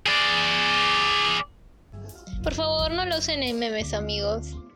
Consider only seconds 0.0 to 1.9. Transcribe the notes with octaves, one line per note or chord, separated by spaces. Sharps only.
G#4 D5